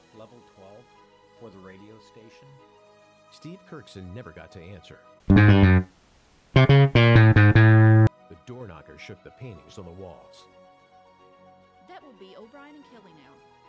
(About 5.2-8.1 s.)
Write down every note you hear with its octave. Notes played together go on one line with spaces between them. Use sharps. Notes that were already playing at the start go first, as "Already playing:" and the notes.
G2
G#2
G2
F#2
C3
C#3
A#2
A2
G#2
A2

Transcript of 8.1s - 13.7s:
The door knocker shook the paintings on the walls. That will be O'Brien and Kelly now.